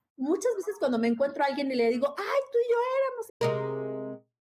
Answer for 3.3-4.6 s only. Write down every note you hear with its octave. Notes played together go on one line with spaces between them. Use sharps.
C3 G#3 A#4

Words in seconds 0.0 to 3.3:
muchas veces cuando me encuentro a alguien y le digo, ay, tú y yo éramos